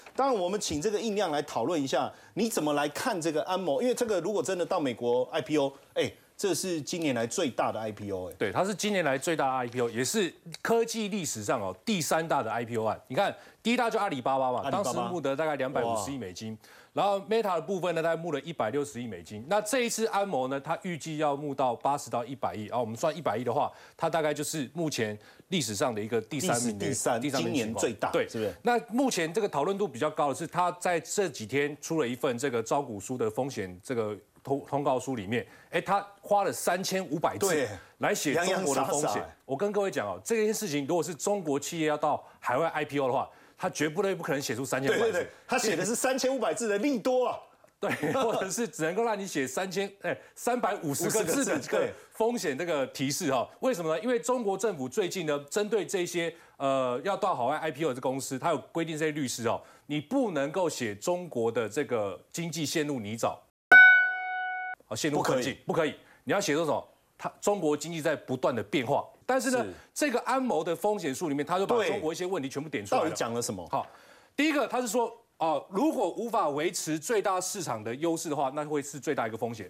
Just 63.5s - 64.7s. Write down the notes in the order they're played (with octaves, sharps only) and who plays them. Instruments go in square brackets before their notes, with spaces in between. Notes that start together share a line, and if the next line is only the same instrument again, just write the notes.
[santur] F#5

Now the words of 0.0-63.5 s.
当然，我们请这个印量来讨论一下，你怎么来看这个安谋？因为这个如果真的到美国 IPO，哎。这是今年来最大的 IPO 哎，对，它是今年来最大的 IPO，也是科技历史上哦第三大的 IPO 案。你看，第一大就阿里巴巴嘛，当时募得大概两百五十亿美金，然后 Meta 的部分呢，大概募了一百六十亿美金。那这一次安谋呢，它预计要募到八十到一百亿，然后我们算一百亿的话，它大概就是目前历史上的一个第三名，第三，第三今年最大，对，是不是？那目前这个讨论度比较高的是，它在这几天出了一份这个招股书的风险这个。通通告书里面，哎，他花了三千五百字来写中国的风险。我跟各位讲哦，这件事情如果是中国企业要到海外 IPO 的话，他绝不对不可能写出三千五百字。他写的是三千五百字的利多啊，对， 或者是只能够让你写三千哎三百五十个字的这个风险这个提示哈。为什么呢？因为中国政府最近呢，针对这些呃要到海外 IPO 的公司，它有规定这些律师哦，你不能够写中国的这个经济陷入泥沼。